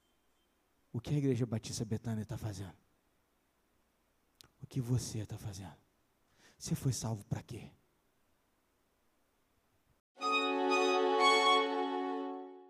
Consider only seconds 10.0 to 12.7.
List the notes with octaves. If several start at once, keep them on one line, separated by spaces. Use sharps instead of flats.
C#4 F#4 A4 D#6
D#6
C#6